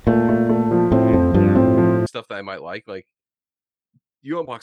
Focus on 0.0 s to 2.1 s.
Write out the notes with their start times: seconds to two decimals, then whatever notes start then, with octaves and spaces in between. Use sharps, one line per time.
0.07 A#2 A3
0.29 A3
0.49 A3
0.71 F3
0.92 A2 C4
1.13 F2 F3
1.34 G2 F3
1.55 A2 C4
1.77 F3